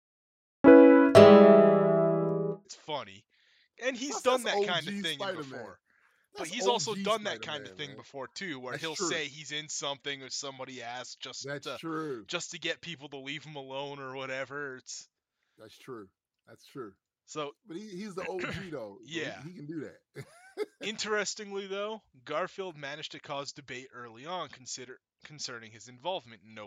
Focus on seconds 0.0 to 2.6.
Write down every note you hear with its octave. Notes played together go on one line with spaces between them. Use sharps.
C#4 E4 B4
E3 G3 G#3 E5